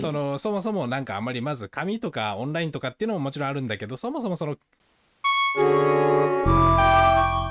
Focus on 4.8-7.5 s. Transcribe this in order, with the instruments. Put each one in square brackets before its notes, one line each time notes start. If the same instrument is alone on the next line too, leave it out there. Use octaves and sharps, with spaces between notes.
[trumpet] C#6
[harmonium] D3 G#4 [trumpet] C#4 [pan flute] F#4
[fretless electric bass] F1 [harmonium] E4 [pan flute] D6
[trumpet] G5
[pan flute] C#6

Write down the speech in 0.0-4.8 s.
その、そもそもなんかあんまりまず紙とかオンラインとかっていうのももちろんあるんだけど、そもそもその